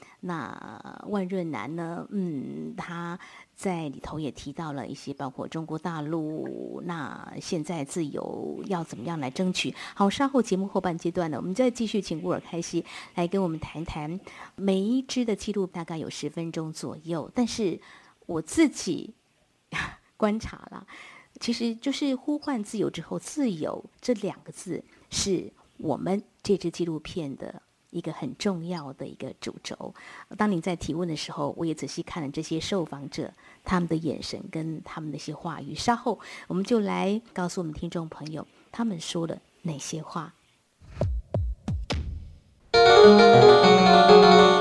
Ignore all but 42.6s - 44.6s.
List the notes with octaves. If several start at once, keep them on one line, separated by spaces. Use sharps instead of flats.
F4 A#4
D4 F#4
G#4
G#3
F4 A#4
B2
G#4
D4
F#3 F#4
F#3
F4
D4
F#3 G#4
F#3 F4
F#4
D4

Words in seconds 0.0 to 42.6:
那万润南呢？嗯，他在里头也提到了一些，包括中国大陆。那现在自由要怎么样来争取？好，稍后节目后半阶段呢，我们再继续请乌尔开西来跟我们谈谈。每一支的记录大概有十分钟左右，但是我自己观察了。其实就是呼唤自由之后，自由这两个字是我们这支纪录片的一个很重要的一个主轴。当你在提问的时候，我也仔细看了这些受访者他们的眼神跟他们的一些话语。稍后我们就来告诉我们听众朋友，他们说了哪些话。